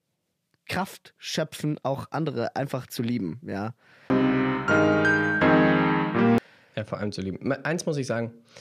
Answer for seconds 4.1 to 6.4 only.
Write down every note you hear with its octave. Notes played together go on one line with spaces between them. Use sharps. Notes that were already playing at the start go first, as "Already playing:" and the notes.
Already playing: C#2 C3 G3 C4 D#4
G2 D#3 G#3 D#4 F6
G6
F2 D#3 G#3 C4 D#4 G#6
A#2 G3 A#3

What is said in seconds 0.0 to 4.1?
Kraft schöpfen, auch andere einfach zu lieben, ja.